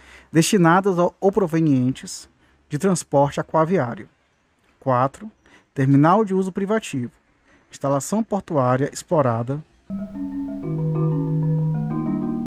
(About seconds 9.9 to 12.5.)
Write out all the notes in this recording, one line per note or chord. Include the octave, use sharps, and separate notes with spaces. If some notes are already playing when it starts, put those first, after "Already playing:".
Already playing: G3
G#3
C#4
C#4
G#3
D#3 E4 F#4
D#3
D#3 E4 F#4
C#4
D#3
D#3
D#3
A3
A#3 D#4 F4
G3 D4 E4
A#3 D#4 F4